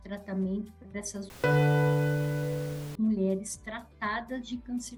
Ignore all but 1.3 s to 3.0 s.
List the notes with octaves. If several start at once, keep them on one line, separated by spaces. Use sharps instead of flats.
D3 B4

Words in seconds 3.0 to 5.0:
mulheres tratadas de câncer